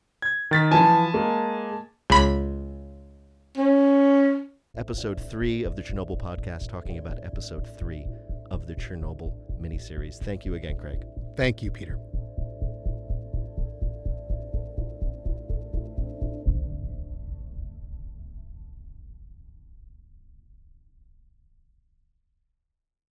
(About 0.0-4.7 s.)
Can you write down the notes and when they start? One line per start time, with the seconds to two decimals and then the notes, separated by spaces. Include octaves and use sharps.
0.22 G#6
0.51 D#3 A6 B6
0.71 E3 F3 G#5 A5
1.14 G#3 A#3
2.10 C#2 B5
3.57 C#4